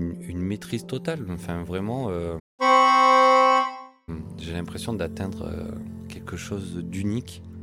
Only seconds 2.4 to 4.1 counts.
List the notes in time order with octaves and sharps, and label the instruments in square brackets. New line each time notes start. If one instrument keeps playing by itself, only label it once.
[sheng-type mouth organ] C4 C5 B5 C#6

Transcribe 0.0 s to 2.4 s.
une, maîtrise totale. Enfin, vraiment,